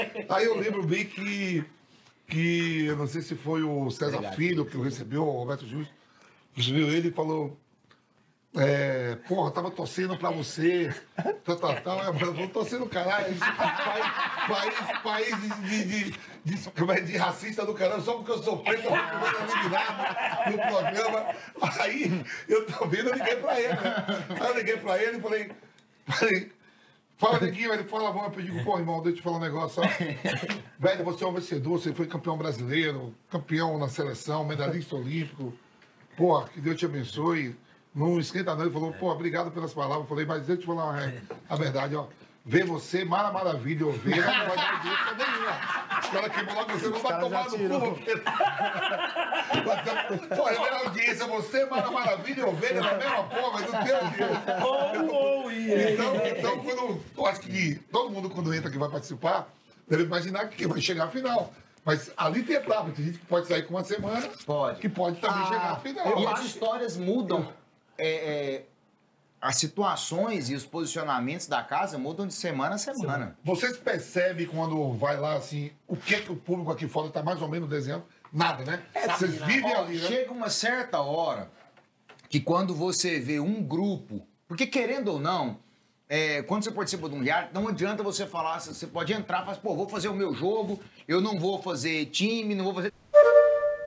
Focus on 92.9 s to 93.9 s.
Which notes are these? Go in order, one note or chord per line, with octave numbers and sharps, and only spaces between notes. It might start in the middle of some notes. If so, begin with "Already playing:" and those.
D5
A#4
D5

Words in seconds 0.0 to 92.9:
Aí eu lembro bem que, que eu não sei se foi o César. Filho que recebeu, o Roberto Justo, recebeu ele e falou. É, porra, tava torcendo pra você. Tal, tal, tal. Eu falei, no caralho. País, país, de, de, de, é, de racista do caralho, só porque eu sou preto, eu vou eliminado no programa. Aí eu tô vendo, eu liguei pra ele, né? Aí eu liguei pra ele e falei, falei, fala neguinho, ele fala, vamos, eu digo, pô, irmão, deixa eu te falar um negócio. Velho, você é um vencedor, você foi campeão brasileiro, campeão na seleção, medalhista olímpico. Pô, que Deus te abençoe. Não esquenta não. Ele falou, pô, obrigado pelas palavras. Eu falei, mas deixa eu te falar uma- a verdade, ó. Ver você, Mara Maravilha, ovelha, não vai dar audiência nenhuma. Os caras queimam logo você, não vai tomar no cu. Pô, é minha audiência, você, Mara Maravilha, e ovelha, na mesma porra, mas não tem audiência. Ou, ou, ia. Então, então quando, eu acho que todo mundo quando entra que vai participar, deve imaginar que vai chegar à final. Mas ali tem etapa, tem gente que pode sair com uma semana, Pode. que pode também Ah, chegar à final. E as histórias mudam. é, é, as situações e os posicionamentos da casa mudam de semana a semana. Vocês percebem quando vai lá assim, o que, que o público aqui fora está mais ou menos desenhando? Nada, né? Vocês vivem Ó, ali, né? Chega uma certa hora que quando você vê um grupo, porque querendo ou não, é, quando você participa de um reality, não adianta você falar, você pode entrar e falar, pô, vou fazer o meu jogo, eu não vou fazer time, não vou fazer.